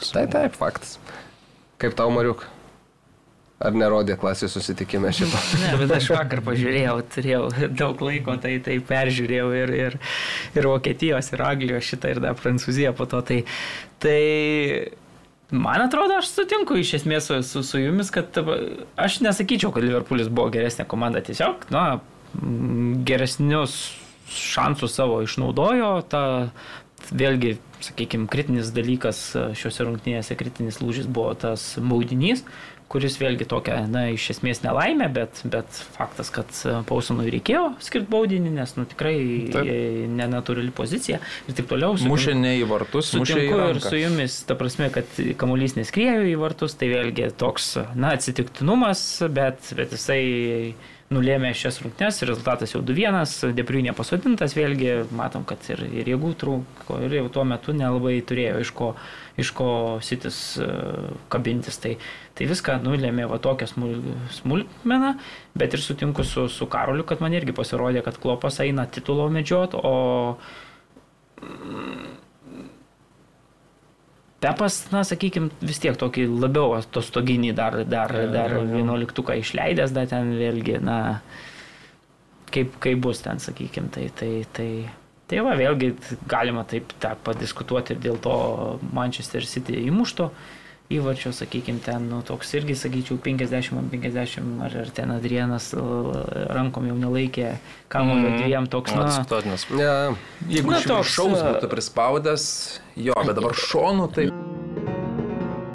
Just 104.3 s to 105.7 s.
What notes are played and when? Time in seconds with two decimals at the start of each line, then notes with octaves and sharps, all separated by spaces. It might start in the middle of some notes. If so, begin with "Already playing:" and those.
Already playing: F3
104.39 D#3
104.54 D#2
104.71 D#3
104.77 G#3
104.87 C#2 F#3
105.02 C#3 A#3
105.18 C#2 G#3
105.29 F#3
105.35 B2
105.40 F3
105.50 F#3